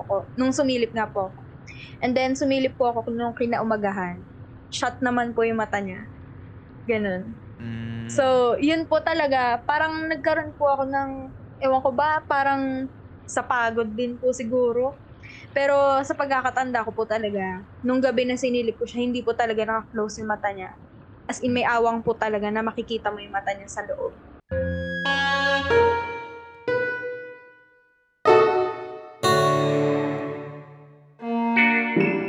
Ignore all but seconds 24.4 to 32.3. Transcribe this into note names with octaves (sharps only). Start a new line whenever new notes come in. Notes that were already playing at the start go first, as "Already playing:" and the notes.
F2 C5 G#6
C#4
A#4
B4
F#4 A4 D#5
A2 D3 F#4
A#3
D4 F#4
G3 E7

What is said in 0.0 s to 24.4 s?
ko. Nung sumilip nga po ako. And then, sumilip po ako nung kinaumagahan. Shut naman po yung mata niya. Ganun. Mm, So, yun po talaga. Parang nagkaroon po ako ng, ewan ko ba, parang sa pagod din po siguro. Pero sa pagkakatanda ko po talaga, nung gabi na sinilip ko siya, hindi po talaga naka-close yung mata niya. As in, may awang po talaga na makikita mo yung mata niya sa loob.